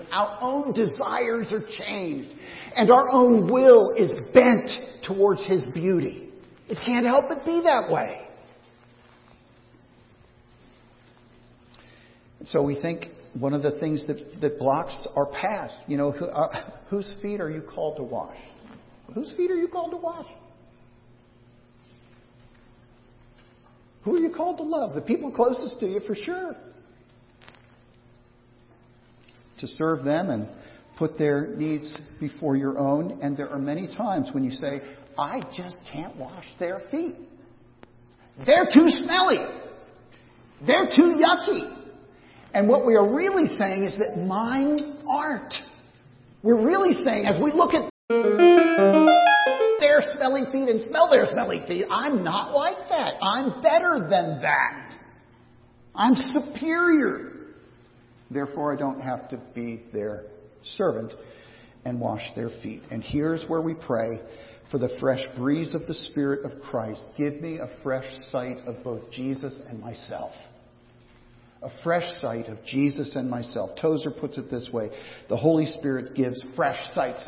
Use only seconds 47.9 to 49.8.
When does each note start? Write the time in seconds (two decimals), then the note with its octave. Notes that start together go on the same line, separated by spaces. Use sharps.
48.10 A#3
48.23 G#3
48.39 F4
48.57 E4
48.78 G3
48.93 D#4
49.07 F5
49.26 G#5
49.46 C5
49.60 A4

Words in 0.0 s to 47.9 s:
our own desires are changed and our own will is bent towards His beauty. It can't help but be that way. So we think one of the things that, that blocks our path. You know, who, uh, whose feet are you called to wash? Whose feet are you called to wash? Who are you called to love? The people closest to you, for sure. To serve them and put their needs before your own. And there are many times when you say, I just can't wash their feet. They're too smelly. They're too yucky. And what we are really saying is that mine aren't. We're really saying, as we look at